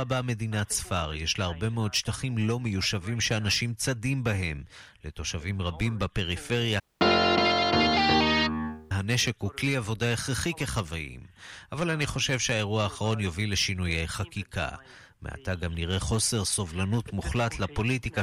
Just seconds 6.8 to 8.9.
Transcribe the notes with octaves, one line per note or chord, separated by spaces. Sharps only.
F1 F4
F1 F4
D#2 F4
G4
D#2
D#4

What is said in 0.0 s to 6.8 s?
רבה מדינת ספר. יש לה הרבה מאוד שטחים לא מיושבים שאנשים צדים בהם. לתושבים רבים בפריפריה